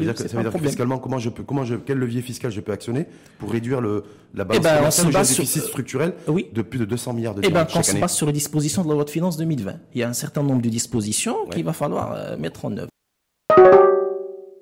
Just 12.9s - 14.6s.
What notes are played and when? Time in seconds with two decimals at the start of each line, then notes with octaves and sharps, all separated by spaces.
13.50 D#5
13.57 F#4
13.65 C#5
13.72 G4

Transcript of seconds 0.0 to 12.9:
Veut dire, ça veut dire fiscalement, comment je peux, comment je, quel levier fiscal je peux actionner pour réduire le, la balance eh ben, commerciale, le déficit structurel oui. de plus de 200 milliards de dollars. Eh ben, quand on se passe sur les dispositions de la loi de finances 2020, il y a un certain nombre de dispositions qu'il va falloir euh, mettre en œuvre.